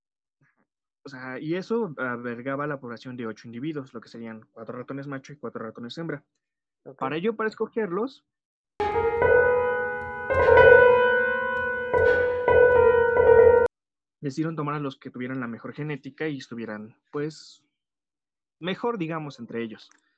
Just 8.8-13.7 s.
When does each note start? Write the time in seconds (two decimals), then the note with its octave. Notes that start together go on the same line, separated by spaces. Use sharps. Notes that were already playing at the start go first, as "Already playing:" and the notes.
Already playing: G#4
8.94 A#4
9.22 B4
10.30 C5
10.39 B4
10.47 A#4
10.57 B4
11.94 B4
12.48 B4
12.75 A#4
13.17 B4
13.27 A#4
13.39 B4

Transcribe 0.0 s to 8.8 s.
O sea, y eso albergaba la población de ocho individuos, lo que serían cuatro ratones macho y cuatro ratones hembra. Para ello, para escogerlos,